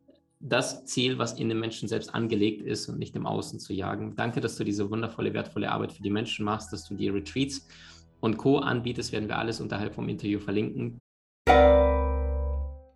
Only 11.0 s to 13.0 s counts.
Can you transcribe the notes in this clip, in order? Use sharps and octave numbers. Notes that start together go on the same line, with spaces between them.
C#2 C4 A#4 B4 D5 F#5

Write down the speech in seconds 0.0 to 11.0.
Das Ziel, was in den Menschen selbst angelegt ist und nicht im Außen zu jagen. Danke, dass du diese wundervolle, wertvolle Arbeit für die Menschen machst, dass du die Retreats und Co. anbietest, werden wir alles unterhalb vom Interview verlinken.